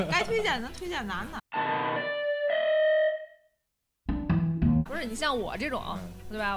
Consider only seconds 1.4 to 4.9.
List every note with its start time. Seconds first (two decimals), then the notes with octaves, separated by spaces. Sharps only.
1.54 B2 D#3 A5
1.96 D5
2.50 D#5 E5
4.09 D4
4.29 E3
4.62 D#2